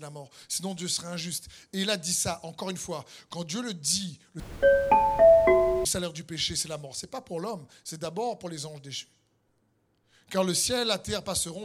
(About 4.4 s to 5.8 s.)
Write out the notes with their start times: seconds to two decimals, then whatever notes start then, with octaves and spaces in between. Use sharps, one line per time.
4.63 C#5
4.92 A5
5.19 E5
5.47 F#4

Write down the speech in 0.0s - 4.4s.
la mort. Sinon, Dieu serait injuste. Et il a dit ça, encore une fois. Quand Dieu le dit, le